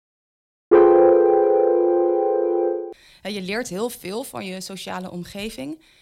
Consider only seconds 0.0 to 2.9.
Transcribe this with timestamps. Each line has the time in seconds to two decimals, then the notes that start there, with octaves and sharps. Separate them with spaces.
0.71 F4 G#4 A4 B4 C5 G5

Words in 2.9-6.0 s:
Je leert heel veel van je sociale omgeving.